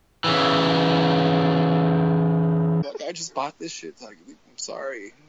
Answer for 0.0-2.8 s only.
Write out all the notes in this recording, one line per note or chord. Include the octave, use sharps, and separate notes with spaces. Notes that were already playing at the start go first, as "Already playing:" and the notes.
C#3 E3